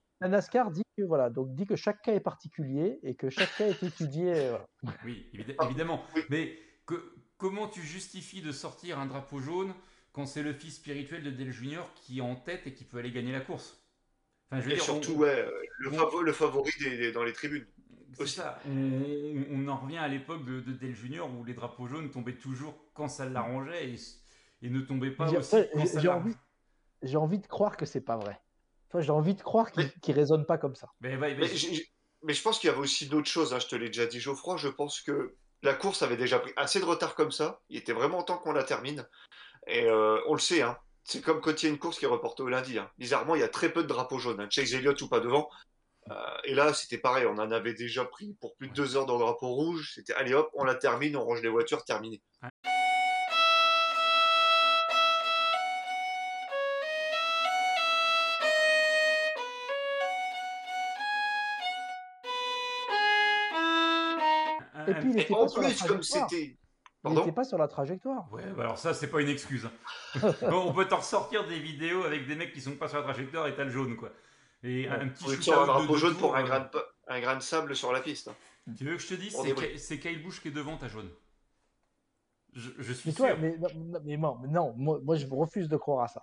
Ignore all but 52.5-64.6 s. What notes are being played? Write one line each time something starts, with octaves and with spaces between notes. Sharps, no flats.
F#5
E5
E5
E5
E5
F#5
F#5
C#5
D#5
E5
F#5
E5
D#5
B4
C#5
F#5
F#5
F#5
G#5
F#5
B4
G#4
E4
D#4